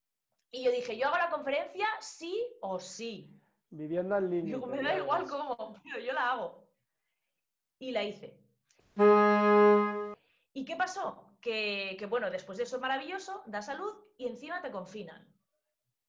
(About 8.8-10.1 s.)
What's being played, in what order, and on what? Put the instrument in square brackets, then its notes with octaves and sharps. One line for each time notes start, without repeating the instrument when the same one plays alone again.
[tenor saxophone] G#3 [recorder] G#4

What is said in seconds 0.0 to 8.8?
Y yo dije, yo hago la conferencia sí o sí. Viviendo al límite. Me da igual cómo, pero yo la hago. Y la hice.